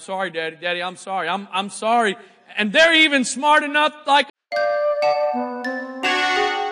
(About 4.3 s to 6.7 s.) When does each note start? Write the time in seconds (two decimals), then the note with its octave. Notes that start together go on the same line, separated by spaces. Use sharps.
4.52 D5 F5 G6
5.02 F#5 A5
5.33 B3
5.65 C4 A6
6.03 D4 F#4 G#6 E7 F7
6.36 G#4 G5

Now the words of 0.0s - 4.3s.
sorry, daddy, daddy, I'm sorry, I'm, I'm sorry. And they're even smart enough like